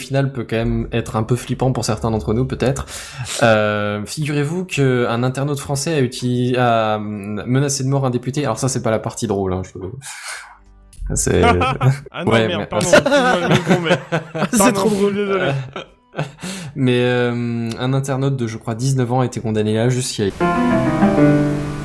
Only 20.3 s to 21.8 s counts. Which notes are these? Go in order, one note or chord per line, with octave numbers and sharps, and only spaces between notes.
F3
B3
C2
D#3
G3
D3